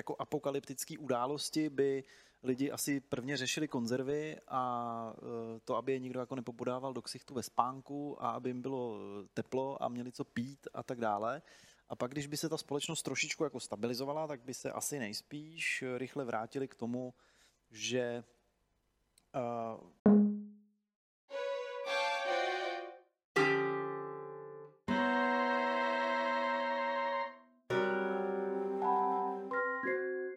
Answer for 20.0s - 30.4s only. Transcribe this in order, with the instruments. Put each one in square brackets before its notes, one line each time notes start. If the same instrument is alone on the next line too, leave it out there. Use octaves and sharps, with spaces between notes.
[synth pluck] G#3
[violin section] B4 C#5
C#5 F5 G5 A5 D6
F4 F#4 C5 D5 D#5 G5
[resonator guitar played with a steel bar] D3 F3 C#4 G4
[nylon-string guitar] B3 [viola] E4 C5 [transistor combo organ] C#5 A#5 C6
[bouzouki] F#3 G3 A#4 [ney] C4 [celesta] F#4
[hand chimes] F#5 G#5 [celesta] A5 B5
[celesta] B4 F6 [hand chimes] C6 A#6
[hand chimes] C4 F#4 C5 [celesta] G#6 C7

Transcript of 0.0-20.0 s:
jako apokalyptické události by lidi asi prvně řešili konzervy a eh, to, aby je nikdo jako nepopodával do ksichtu ve spánku a aby jim bylo eh, teplo a měli co pít a tak dále. A pak, když by se ta společnost trošičku jako stabilizovala, tak by se asi nejspíš rychle vrátili k tomu, že, uh,